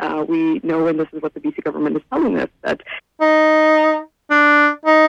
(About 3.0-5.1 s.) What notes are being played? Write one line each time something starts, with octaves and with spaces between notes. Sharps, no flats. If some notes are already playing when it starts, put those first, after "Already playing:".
D#4
D4
D#4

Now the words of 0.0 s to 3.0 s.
Uh, we know, and this is what the BC government is telling us, that